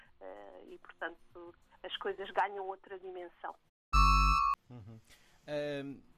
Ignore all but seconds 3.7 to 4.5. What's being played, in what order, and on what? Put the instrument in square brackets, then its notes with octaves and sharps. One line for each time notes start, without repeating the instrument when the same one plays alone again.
[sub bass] G1 [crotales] C#6 D6 [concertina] E6